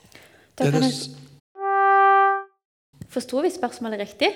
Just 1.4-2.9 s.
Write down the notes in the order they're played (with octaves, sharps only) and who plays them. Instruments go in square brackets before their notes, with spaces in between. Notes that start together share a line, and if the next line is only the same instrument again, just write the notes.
[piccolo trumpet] G4